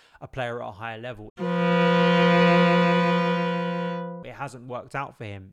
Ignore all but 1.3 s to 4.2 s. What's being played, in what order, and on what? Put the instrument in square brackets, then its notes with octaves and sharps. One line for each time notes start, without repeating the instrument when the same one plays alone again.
[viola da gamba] F3 B4